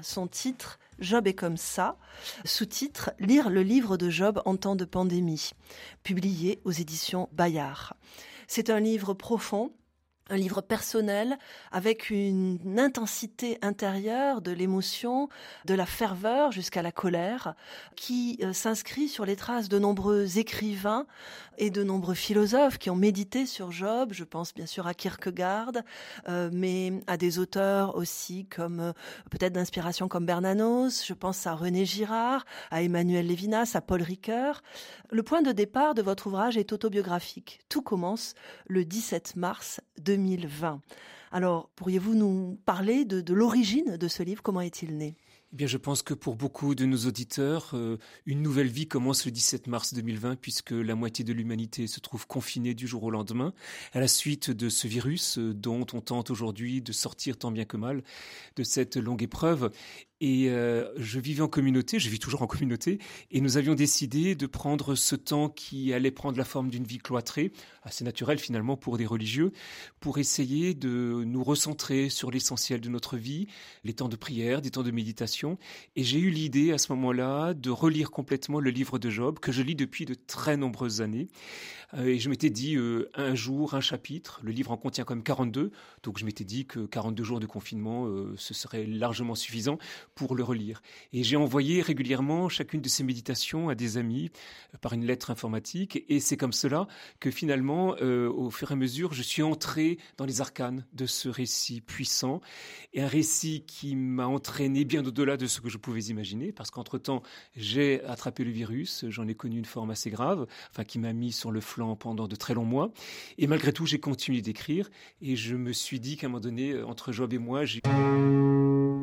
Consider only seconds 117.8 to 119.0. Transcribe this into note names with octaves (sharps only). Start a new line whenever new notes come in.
C#3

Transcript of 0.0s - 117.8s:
Son titre Job est comme ça, sous-titre Lire le livre de Job en temps de pandémie, publié aux éditions Bayard. C'est un livre profond, un livre personnel avec une intensité intérieure de l'émotion, de la ferveur jusqu'à la colère, qui euh, s'inscrit sur les traces de nombreux écrivains et de nombreux philosophes qui ont médité sur Job. Je pense bien sûr à Kierkegaard, euh, mais à des auteurs aussi comme euh, peut-être d'inspiration comme Bernanos. Je pense à René Girard, à Emmanuel Lévinas, à Paul Ricoeur. Le point de départ de votre ouvrage est autobiographique. Tout commence le 17 mars 2020 2020. Alors, pourriez-vous nous parler de, de l'origine de ce livre? Comment est-il né? Eh bien, je pense que pour beaucoup de nos auditeurs, euh, une nouvelle vie commence le 17 mars 2020 puisque la moitié de l'humanité se trouve confinée du jour au lendemain à la suite de ce virus euh, dont on tente aujourd'hui de sortir tant bien que mal de cette longue épreuve. Et euh, je vivais en communauté, je vis toujours en communauté, et nous avions décidé de prendre ce temps qui allait prendre la forme d'une vie cloîtrée, assez naturelle finalement pour des religieux, pour essayer de nous recentrer sur l'essentiel de notre vie, les temps de prière, des temps de méditation. Et j'ai eu l'idée à ce moment-là de relire complètement le livre de Job, que je lis depuis de très nombreuses années. Euh, et je m'étais dit euh, un jour, un chapitre, le livre en contient comme 42, donc je m'étais dit que 42 jours de confinement, ce serait largement suffisant pour le relire. Et j'ai envoyé régulièrement chacune de ces méditations à des amis euh, par une lettre informatique. Et c'est comme cela que finalement, euh, au fur et à mesure, je suis entré dans les arcanes de ce récit puissant. Et un récit qui m'a entraîné bien au-delà de ce que je pouvais imaginer. Parce qu'entre-temps, j'ai attrapé le virus. J'en ai connu une forme assez grave, enfin qui m'a mis sur le flanc pendant de très longs mois. Et malgré tout, j'ai continué d'écrire. Et je me suis dit qu'à un moment donné, euh, entre Job et moi, j'ai